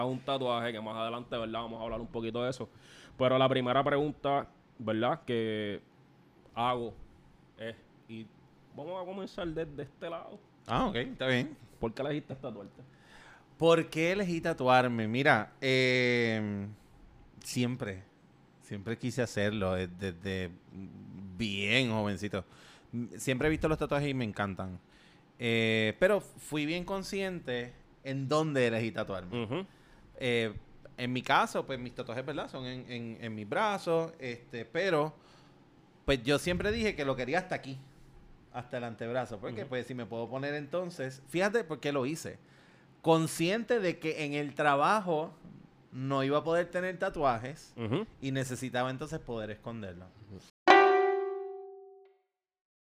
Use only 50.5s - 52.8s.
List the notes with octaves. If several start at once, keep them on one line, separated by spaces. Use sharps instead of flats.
F#4 G4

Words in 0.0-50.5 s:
un tatuaje que más adelante, ¿verdad? Vamos a hablar un poquito de eso. Pero la primera pregunta, ¿verdad? Que hago es, y vamos a comenzar desde este lado. Ah, ok, está bien. ¿Por qué elegiste tatuarte? ¿Por qué elegí tatuarme? Mira, eh, siempre, siempre quise hacerlo eh, desde bien jovencito. Siempre he visto los tatuajes y me encantan. Eh, pero fui bien consciente en dónde elegí tatuarme. Eh, en mi caso, pues mis tatuajes, ¿verdad? Son en, en, en mis brazos, este, pero pues yo siempre dije que lo quería hasta aquí, hasta el antebrazo, porque pues si me puedo poner entonces, fíjate por qué lo hice. Consciente de que en el trabajo no iba a poder tener tatuajes y necesitaba entonces poder esconderlo.